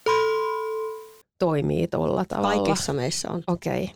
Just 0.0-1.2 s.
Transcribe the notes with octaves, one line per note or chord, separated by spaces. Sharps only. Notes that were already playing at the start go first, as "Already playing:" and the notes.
A4 B5 C6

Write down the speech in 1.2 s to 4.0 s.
toimii tolla tavalla. Kaikissa meissä on. Okei. Okay.